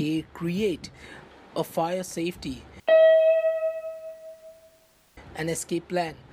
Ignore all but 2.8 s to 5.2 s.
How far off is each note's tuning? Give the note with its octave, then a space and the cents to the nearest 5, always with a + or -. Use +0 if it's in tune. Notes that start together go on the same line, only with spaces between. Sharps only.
E5 -45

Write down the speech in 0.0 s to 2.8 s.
create a fire safety